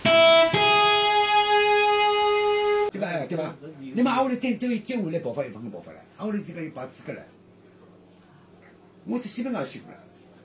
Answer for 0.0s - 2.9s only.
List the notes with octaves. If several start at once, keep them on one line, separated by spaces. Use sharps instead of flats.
E4
G#4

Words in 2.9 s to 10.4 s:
对吧？哎对吧搿是有？那么挨下来再再再下来爆发就不能爆发了，挨下来自家有把资格了。我到西班牙去过了，